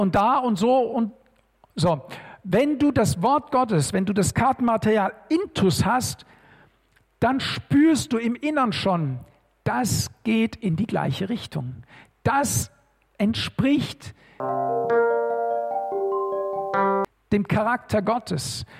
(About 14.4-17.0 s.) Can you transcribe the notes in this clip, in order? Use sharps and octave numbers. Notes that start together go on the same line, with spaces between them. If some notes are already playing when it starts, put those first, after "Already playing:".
Already playing: C3 D5
F5
A#4
A#3 A#4
D5
F5
D5
G5
G4
C6
D5
G5
G3 C5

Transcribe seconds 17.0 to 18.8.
dem Charakter Gottes.